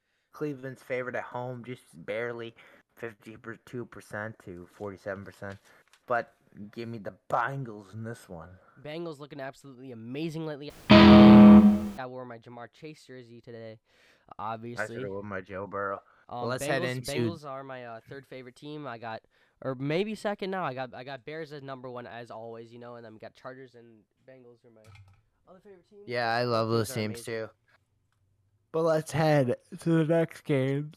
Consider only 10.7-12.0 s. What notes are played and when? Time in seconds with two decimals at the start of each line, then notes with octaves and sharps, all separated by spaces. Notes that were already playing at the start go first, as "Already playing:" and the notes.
10.91 G#3 E4 D#5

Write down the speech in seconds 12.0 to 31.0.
I wore my Ja'Marr Chase jersey today. I Obviously. should have won my Joe Burrow. Um, let's Bengals, head into- Bengals are my uh, third favorite team. I got, or maybe second now. I got I got Bears as number one as always, you know, and then we got Chargers and Bengals are my other favorite teams. Yeah, I love those are teams amazing. too. But let's head to the next game.